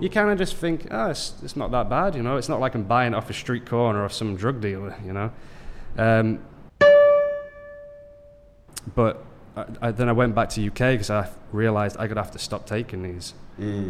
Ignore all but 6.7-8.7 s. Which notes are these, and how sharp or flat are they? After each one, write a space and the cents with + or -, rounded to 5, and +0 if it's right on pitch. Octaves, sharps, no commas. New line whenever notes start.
D5 -20